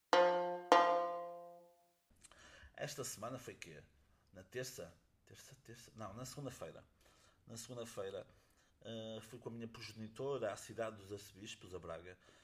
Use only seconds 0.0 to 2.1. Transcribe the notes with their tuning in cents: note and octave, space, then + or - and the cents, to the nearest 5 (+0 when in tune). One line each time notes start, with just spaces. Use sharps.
F3 +20
F3 -15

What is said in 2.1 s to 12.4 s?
esta semana foi quê? Na terça? Terça, terça? Não, na segunda-feira. Na segunda-feira uh, fui com a minha progenitora à cidade dos arcebispos, a Braga,